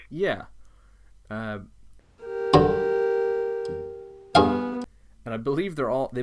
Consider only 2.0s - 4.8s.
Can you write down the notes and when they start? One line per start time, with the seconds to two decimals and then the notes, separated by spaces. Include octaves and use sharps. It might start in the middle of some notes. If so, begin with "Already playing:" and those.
2.24 G4 A#4
2.54 G2 D3 F#3
4.35 G2 B3 G#4 F5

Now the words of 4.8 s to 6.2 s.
and I believe they're all they